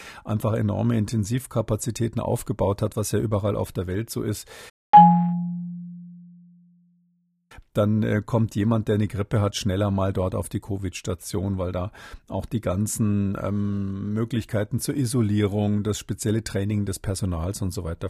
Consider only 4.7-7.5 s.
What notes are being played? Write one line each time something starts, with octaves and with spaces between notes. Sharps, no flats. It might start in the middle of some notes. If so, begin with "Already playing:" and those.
F3 G#5